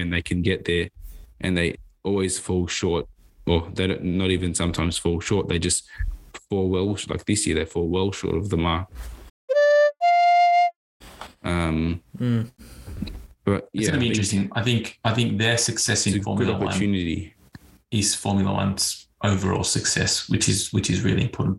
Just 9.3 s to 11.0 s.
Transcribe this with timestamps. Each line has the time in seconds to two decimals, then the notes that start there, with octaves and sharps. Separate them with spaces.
9.49 C5
9.54 D5
10.01 F5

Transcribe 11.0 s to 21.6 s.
Um, but yeah, it's going to be interesting. I think I think their success in a good Formula One opportunity. is Formula One's overall success, which is which is really important.